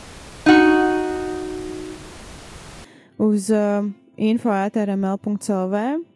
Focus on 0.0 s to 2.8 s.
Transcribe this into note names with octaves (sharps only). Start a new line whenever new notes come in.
D#4 F#4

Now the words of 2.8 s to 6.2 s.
uz uh, info.rml.lv